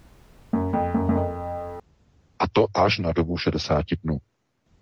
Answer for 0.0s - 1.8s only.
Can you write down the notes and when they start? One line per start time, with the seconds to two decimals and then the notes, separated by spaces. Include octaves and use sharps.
0.53 F#2
0.73 F2
0.94 F#2
1.09 F#2
1.15 F2